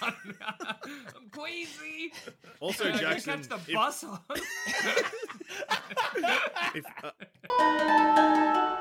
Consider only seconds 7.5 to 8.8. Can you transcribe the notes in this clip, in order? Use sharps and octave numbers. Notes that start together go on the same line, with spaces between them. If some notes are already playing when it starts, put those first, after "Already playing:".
Already playing: B4
D#4 A#5
D#4
A5
A4
D#4 G#5
A4
F#4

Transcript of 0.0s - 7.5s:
I'm queasy. Also, I Jackson, catch the if- bus on. if, uh,